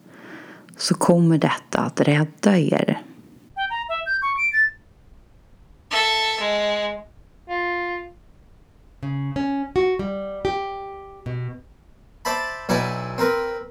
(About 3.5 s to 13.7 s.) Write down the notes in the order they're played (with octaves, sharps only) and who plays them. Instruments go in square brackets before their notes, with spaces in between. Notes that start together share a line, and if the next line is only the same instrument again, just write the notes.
[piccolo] G5
A#5
E5
G6
C#6
D7
A6
[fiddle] A4 E5
G#3
[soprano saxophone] F4
[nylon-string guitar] C#3
C#4
F#4
G3
G4
B2
[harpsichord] C5 D5 E5 A5 B5
B1 B2 D#4 E4 D5 G#5
C4 A#4 B4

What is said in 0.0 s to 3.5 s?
så kommer detta att rädda er.